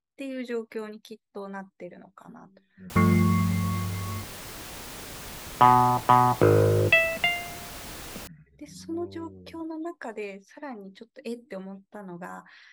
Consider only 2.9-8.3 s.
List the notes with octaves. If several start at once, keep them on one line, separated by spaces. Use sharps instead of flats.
G2 F3 A3 C#6 C7
B2
B2
G#1
E5
F5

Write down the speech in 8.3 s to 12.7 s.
で、その状況の中でさらにちょっとえって思ったのが、